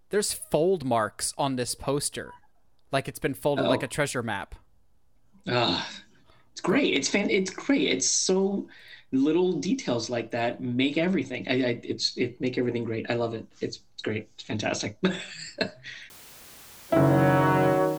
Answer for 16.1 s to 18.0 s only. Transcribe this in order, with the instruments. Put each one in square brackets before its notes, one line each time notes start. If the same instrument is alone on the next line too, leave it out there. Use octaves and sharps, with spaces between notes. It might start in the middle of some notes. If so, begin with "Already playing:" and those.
[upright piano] F#1 E4 [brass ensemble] D#3 F#3